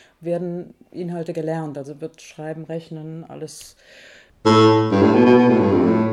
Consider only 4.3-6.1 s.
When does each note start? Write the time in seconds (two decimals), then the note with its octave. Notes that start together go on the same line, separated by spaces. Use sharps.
4.46 A2
4.91 G2
5.02 A2
5.14 B2
5.26 B2
5.37 B2
5.48 A2
5.60 G2
5.72 F2
5.83 A2